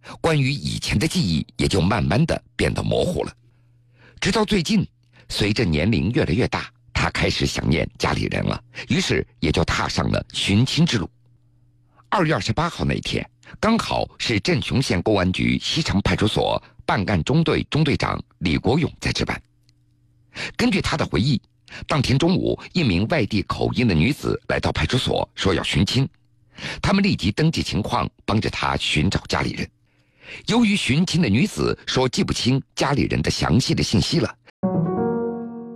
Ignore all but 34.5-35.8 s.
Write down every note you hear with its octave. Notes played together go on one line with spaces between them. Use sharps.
F#3
E3
F#4
A#3